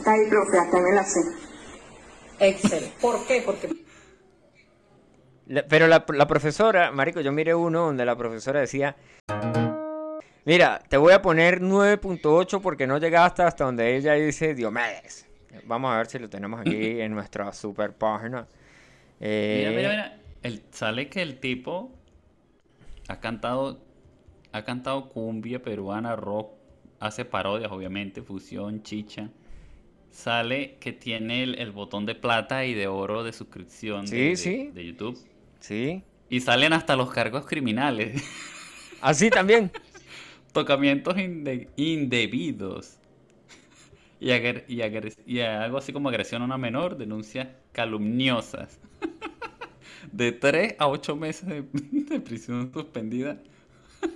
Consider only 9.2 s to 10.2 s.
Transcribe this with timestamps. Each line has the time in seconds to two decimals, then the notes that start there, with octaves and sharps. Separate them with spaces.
9.29 G#2 D#4
9.42 A#2
9.54 A#2 D#3 D#4